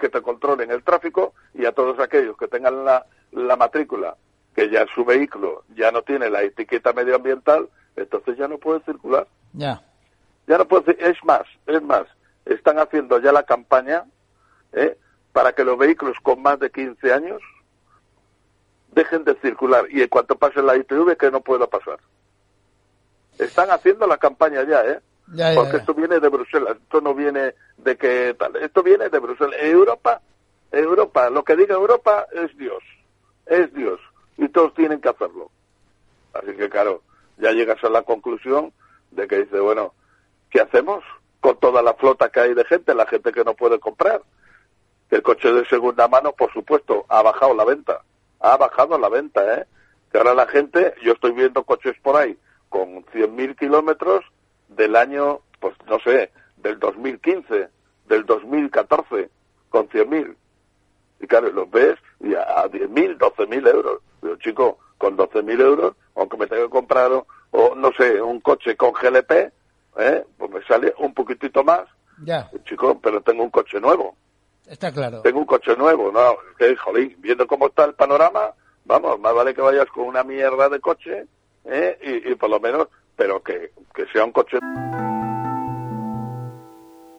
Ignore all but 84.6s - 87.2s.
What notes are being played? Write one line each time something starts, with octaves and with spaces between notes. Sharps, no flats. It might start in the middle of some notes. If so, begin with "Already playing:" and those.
Already playing: C4 E4
B2 G4
B4
A3 A4
B2 A4
C4 A4
B2
A3
B2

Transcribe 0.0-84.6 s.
que te controlen el tráfico y a todos aquellos que tengan la, la matrícula, que ya su vehículo ya no tiene la etiqueta medioambiental, entonces ya no puede circular. Ya. Ya no puede es más, es más, están haciendo ya la campaña ¿eh? para que los vehículos con más de 15 años dejen de circular y en cuanto pase la ITV que no pueda pasar. Están haciendo la campaña ya, ¿eh? Ya, ya, Porque ya. esto viene de Bruselas, esto no viene de que tal, esto viene de Bruselas. Europa, Europa, lo que diga Europa es Dios, es Dios, y todos tienen que hacerlo. Así que claro, ya llegas a la conclusión de que dice, bueno, ¿qué hacemos con toda la flota que hay de gente, la gente que no puede comprar? El coche de segunda mano, por supuesto, ha bajado la venta, ha bajado la venta, ¿eh? Que ahora la gente, yo estoy viendo coches por ahí con 100.000 kilómetros del año, pues no sé, del 2015, del 2014, con 100.000. Y claro, los ves y a, a 10.000, 12.000 euros. Digo, chico, con 12.000 euros, aunque me tenga que comprar, o, o, no sé, un coche con GLP, ¿eh? pues me sale un poquitito más. Ya, Chico, pero tengo un coche nuevo. Está claro. Tengo un coche nuevo, ¿no? Que, jolín, viendo cómo está el panorama, vamos, más vale que vayas con una mierda de coche, ¿eh? Y, y por lo menos, pero que, que sea un coche